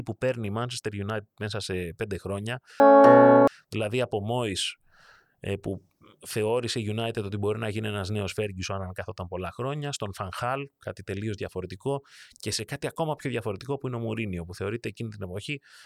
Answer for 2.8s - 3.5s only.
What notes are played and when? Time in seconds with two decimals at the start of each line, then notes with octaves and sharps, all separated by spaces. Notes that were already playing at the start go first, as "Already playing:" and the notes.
Already playing: A3 C#4
3.04 B2